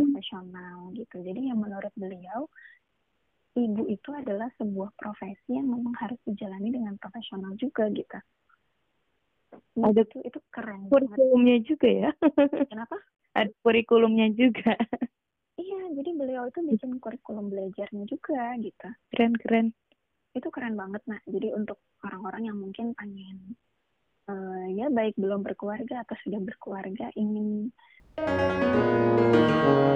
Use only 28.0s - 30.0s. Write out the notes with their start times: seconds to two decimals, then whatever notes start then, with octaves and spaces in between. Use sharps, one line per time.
28.18 D#4
28.27 F#2 C#4
28.39 C#4
28.50 C#4
28.62 B3
28.73 A#2 G#3
29.18 A#3
29.33 D#3
29.48 D#3
29.63 C#3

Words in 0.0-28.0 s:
profesional gitu. Jadi yang menurut beliau, ibu itu adalah sebuah profesi yang memang harus dijalani dengan profesional juga gitu ada tuh itu keren kurikulumnya juga ya? Kenapa? Ada kurikulumnya juga. Iya jadi beliau itu bikin kurikulum belajarnya juga gitu. Keren keren. Itu keren banget nak. Jadi untuk orang-orang yang mungkin pengen uh, ya baik belum berkeluarga atau sudah berkeluarga ingin